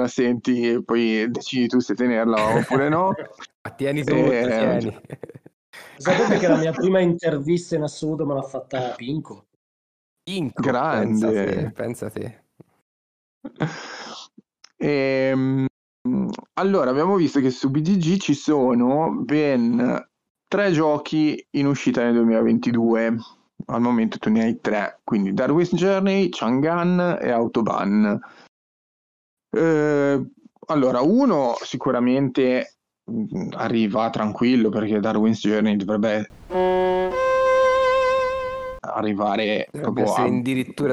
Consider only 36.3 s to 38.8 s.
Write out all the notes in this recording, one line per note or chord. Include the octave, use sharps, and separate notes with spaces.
F#3
C5